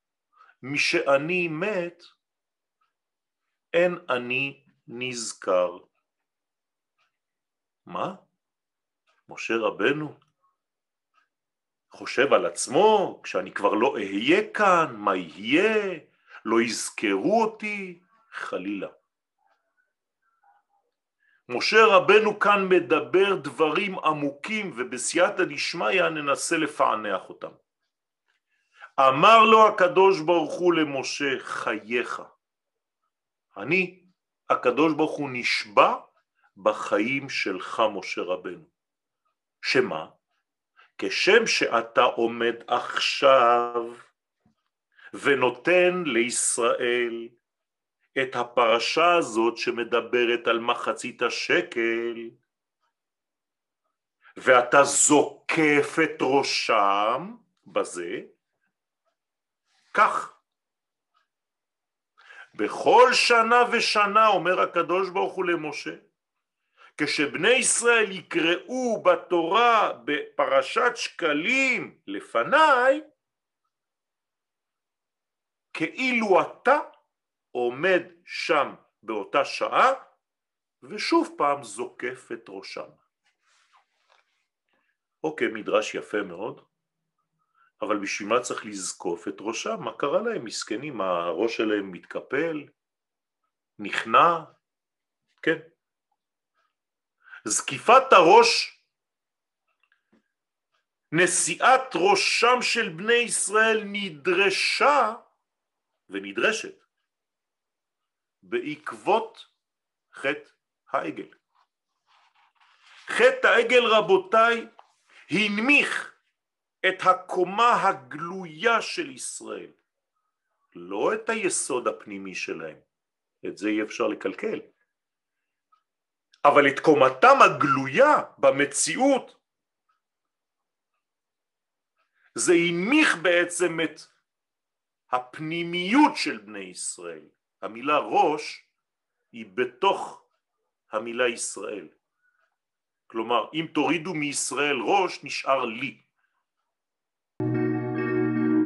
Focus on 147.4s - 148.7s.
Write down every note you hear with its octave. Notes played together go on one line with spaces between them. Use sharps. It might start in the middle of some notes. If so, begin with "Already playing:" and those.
Already playing: B2 A#3 D#4 F#4
A#3 D#4 F#4
B2
A#3 D#4 F#4
B2
A#3 D#4 F#4